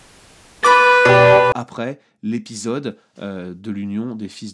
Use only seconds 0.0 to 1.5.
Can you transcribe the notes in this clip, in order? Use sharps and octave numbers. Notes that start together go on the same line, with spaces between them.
B4 B5 D6 A6
B2 D4 G4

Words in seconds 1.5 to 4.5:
après l'épisode euh, de l'union des fils